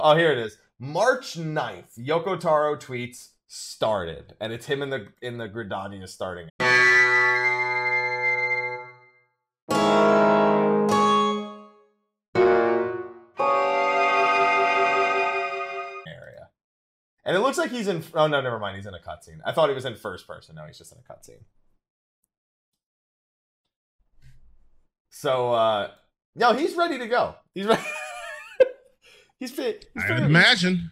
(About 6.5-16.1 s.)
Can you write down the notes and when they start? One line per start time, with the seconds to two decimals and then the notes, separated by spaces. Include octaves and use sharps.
6.60 B2 B6
7.34 C7
9.71 F2 A#2 D#3 G#3 C#4 E4
10.89 G#4 C#5
12.35 A#2 F4 F#4 A#4 D#5
13.39 B3 D4 G4 C#5 F5 G#5 D#6